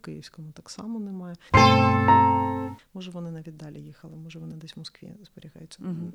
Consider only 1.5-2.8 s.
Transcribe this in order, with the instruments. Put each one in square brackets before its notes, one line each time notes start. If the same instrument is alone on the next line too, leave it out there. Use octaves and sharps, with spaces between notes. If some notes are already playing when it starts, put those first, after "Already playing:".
[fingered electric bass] G2 B2 A3 [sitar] C4 A4 [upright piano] C6 C7
[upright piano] A#5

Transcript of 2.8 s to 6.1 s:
Може, вони навіть далі їхали, може вони десь в Москві зберігаються. Угу.